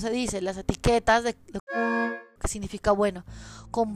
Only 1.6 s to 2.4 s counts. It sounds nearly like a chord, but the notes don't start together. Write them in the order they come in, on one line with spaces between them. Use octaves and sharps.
C#5 F4 A#3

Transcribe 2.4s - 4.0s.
que significa bueno. Con